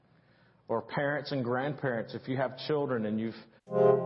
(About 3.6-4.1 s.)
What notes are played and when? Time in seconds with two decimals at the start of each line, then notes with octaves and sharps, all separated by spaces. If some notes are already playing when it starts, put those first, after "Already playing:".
3.69 C3 F3 G#3 C4